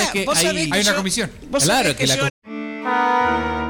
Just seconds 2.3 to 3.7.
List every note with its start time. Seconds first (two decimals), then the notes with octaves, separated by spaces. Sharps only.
2.46 A3 D4
2.86 B3 A#4
3.22 D#2 E4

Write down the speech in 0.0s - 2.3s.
sabés que vos hay, sabés que Hay una yo- comisión. Vos Claro, sabés que que, la yo